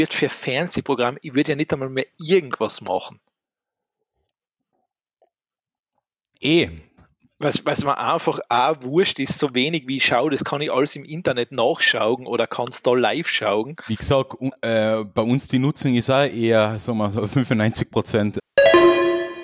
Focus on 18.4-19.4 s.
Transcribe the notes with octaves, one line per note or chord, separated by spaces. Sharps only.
C#5
E5
F4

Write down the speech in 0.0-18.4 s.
würde für Fernsehprogramm, ich würde ja nicht einmal mehr irgendwas machen. Eh, Weil es mir einfach auch wurscht ist, so wenig wie ich schaue, das kann ich alles im Internet nachschauen oder kann es da live schauen. wie gesagt, äh, bei uns die Nutzung ist auch eher, sagen wir so, 95 Prozent